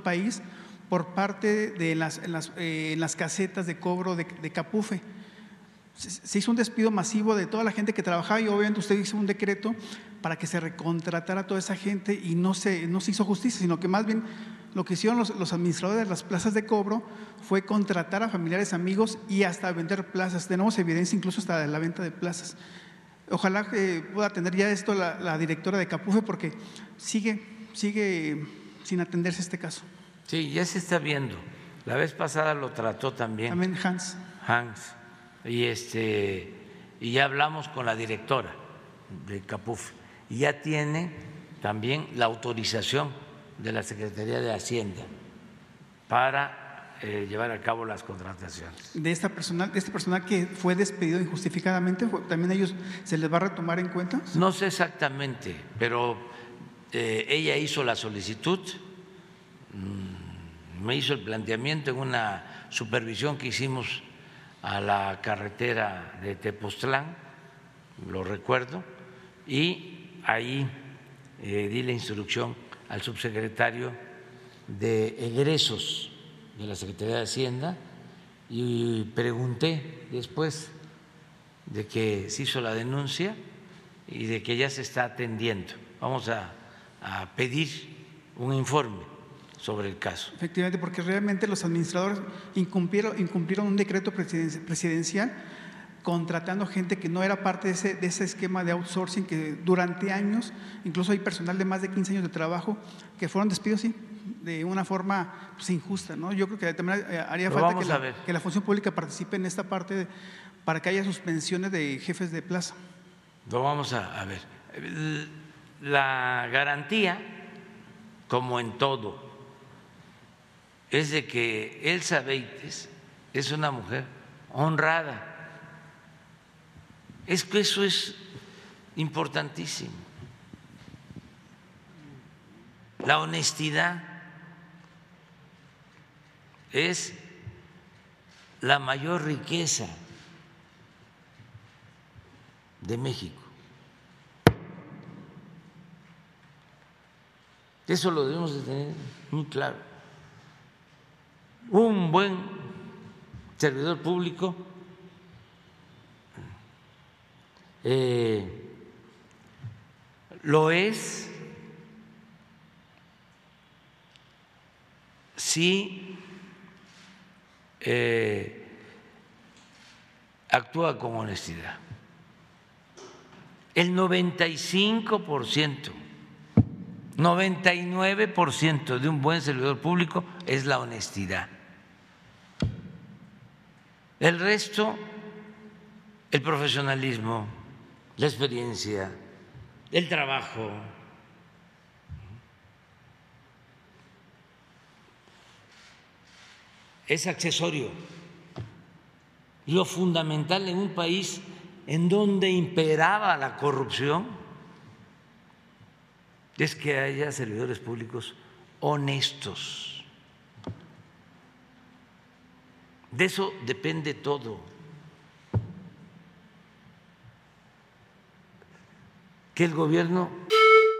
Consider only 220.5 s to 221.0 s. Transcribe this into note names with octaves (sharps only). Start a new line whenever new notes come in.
A4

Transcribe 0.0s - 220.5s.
país por parte de las, las, eh, las casetas de cobro de, Capufe. Se, hizo un despido masivo de toda la gente que trabajaba y obviamente usted hizo un decreto para que se recontratara a toda esa gente y no se, no se hizo justicia, sino que más bien lo que hicieron los, los, administradores de las plazas de cobro fue contratar a familiares, amigos y hasta vender plazas. Tenemos evidencia incluso hasta de la venta de plazas. Ojalá que pueda atender ya esto la, directora de Capufe porque sigue, sigue sin atenderse este caso. Sí, ya se está viendo. La vez pasada lo trató también. También Hans. Hans. Y este y ya hablamos con la directora de Capufe y ya tiene también la autorización de la Secretaría de Hacienda para eh, llevar a cabo las contrataciones. De esta personal, de este personal que fue despedido injustificadamente, también ellos se les va a retomar en cuenta. No sé exactamente, pero eh, ella hizo la solicitud, mm, me hizo el planteamiento en una supervisión que hicimos a la carretera de Tepoztlán, lo recuerdo, y ahí eh, di la instrucción al subsecretario de egresos de la Secretaría de Hacienda y pregunté después de que se hizo la denuncia y de que ya se está atendiendo. Vamos a, a pedir un informe sobre el caso. Efectivamente, porque realmente los administradores incumplieron, incumplieron un decreto presidencial contratando gente que no era parte de ese, de ese, esquema de outsourcing que durante años, incluso hay personal de más de 15 años de trabajo que fueron despidos, sí, de una forma pues, injusta. ¿no? Yo creo que también eh, haría falta que la, que la, función pública participe en esta parte de, para que haya suspensiones de jefes de plaza. Lo vamos a, a ver. La garantía, como en todo, es de que Elsa Beites es una mujer honrada es que eso es importantísimo. La honestidad es la mayor riqueza de México. Eso lo debemos de tener muy claro. Un buen servidor público eh, lo es si eh, actúa con honestidad. El 95%, 99% de un buen servidor público es la honestidad. El resto, el profesionalismo, la experiencia, el trabajo. Es accesorio. Lo fundamental en un país en donde imperaba la corrupción es que haya servidores públicos honestos. De eso depende todo. que el gobierno